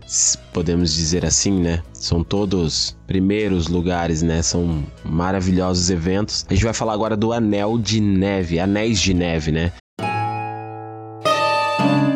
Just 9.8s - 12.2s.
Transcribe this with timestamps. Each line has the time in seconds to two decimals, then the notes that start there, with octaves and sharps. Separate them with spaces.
9.99 A2 G#5
11.25 D5 D#5 A5
11.79 C#3 G#3 D4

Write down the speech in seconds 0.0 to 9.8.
podemos dizer assim, né? São todos primeiros lugares, né? São maravilhosos eventos. A gente vai falar agora do Anel de Neve, Anéis de Neve, né?